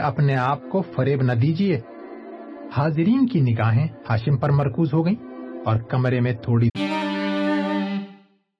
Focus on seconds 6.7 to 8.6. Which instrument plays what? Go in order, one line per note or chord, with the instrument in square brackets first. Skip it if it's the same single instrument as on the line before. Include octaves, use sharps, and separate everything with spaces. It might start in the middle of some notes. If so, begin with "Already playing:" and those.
[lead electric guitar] G3 [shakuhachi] D4
[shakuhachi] D#4
D4